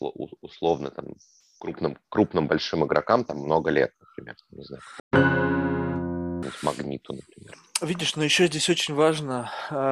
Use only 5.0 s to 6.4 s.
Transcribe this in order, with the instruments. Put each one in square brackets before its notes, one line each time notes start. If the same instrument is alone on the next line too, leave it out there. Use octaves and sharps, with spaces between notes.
[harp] F2 [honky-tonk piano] C#3 C5 F#6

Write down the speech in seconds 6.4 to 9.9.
Магниту, например. Видишь, но еще здесь очень важно,